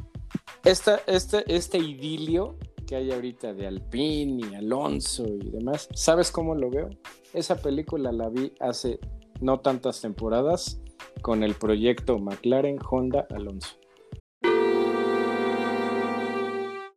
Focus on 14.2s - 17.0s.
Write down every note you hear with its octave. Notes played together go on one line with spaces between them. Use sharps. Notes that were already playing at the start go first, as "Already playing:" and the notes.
G#2 A#3 B3 F4 G4 A4